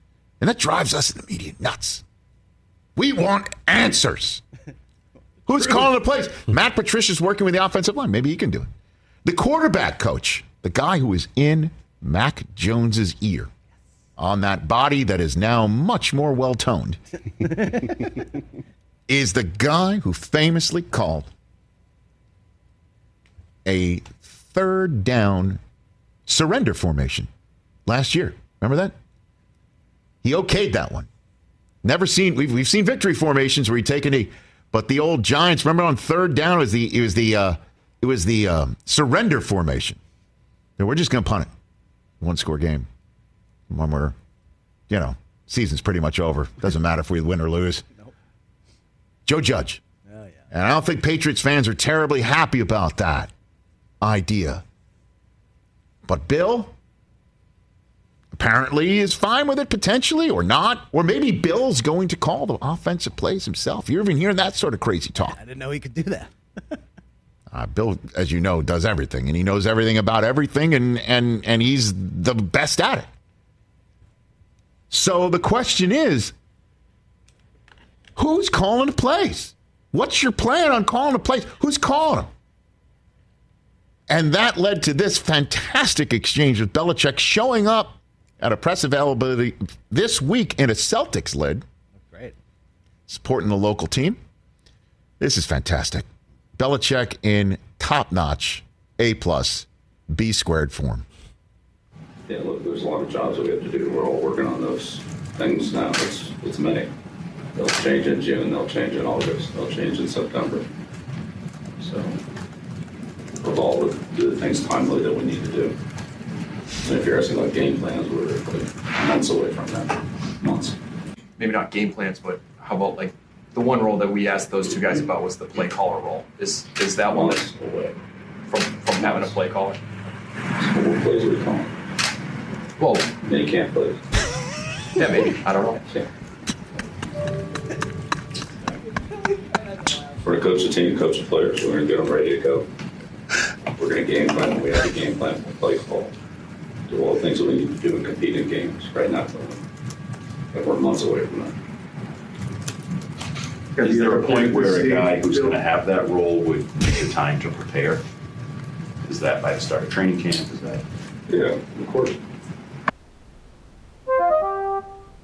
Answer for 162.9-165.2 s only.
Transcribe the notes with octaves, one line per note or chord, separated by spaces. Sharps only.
C5
F4
D#5
G4